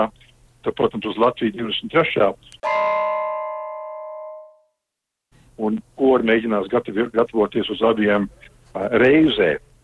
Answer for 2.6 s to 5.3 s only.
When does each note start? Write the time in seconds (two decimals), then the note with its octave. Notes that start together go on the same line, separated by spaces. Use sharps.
2.63 D5 D#5 A5 B5 C6 C7